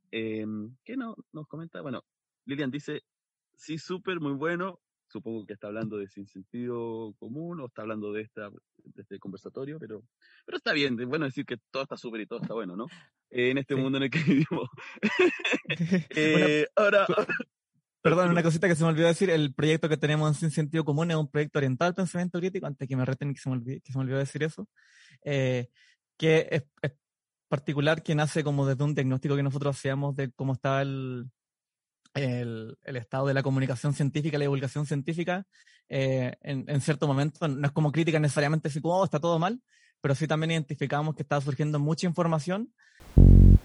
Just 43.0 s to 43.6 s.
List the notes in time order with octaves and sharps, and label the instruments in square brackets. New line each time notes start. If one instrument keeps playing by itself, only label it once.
[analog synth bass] F#1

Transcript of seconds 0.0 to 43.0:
Eh, ¿Qué no, nos comenta? Bueno, Lilian dice, sí, súper, muy bueno. Supongo que está hablando de sin sentido común o está hablando de, esta, de este conversatorio, pero, pero está bien. Bueno decir que todo está súper y todo está bueno, ¿no? en este mundo en el que vivimos. ahora, Perdón, una cosita que se me olvidó decir, el proyecto que tenemos en Sin Sentido Común es un proyecto orientado al pensamiento crítico, antes que me reten que se me olvidó, que se me olvidó decir eso, eh, que es, particular que nace como desde un diagnóstico que nosotros hacíamos de cómo estaba el, el, estado de la comunicación científica, la divulgación científica, eh, en, cierto momento, no es como crítica necesariamente como, oh, está todo mal, pero sí también identificamos que estaba surgiendo mucha información